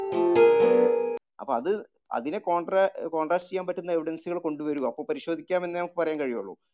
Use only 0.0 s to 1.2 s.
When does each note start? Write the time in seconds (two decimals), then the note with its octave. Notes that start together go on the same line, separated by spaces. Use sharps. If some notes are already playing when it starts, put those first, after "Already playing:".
Already playing: G4 A4
0.12 F3 A3
0.35 D3 G#4 A#4
0.60 F#3 B3 D4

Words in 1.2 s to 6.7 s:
അപ്പൊ അത് അതിനെ കോൺട്രാ കോൺട്രാസ്റ്റ് ചെയ്യാൻ പറ്റുന്ന എവിഡൻസുകൾ കൊണ്ടുവരിക. അപ്പോൾ പരിശോധിക്കാമെന്നേ നമുക്ക് പറയാൻ കഴിയുള്ളൂ.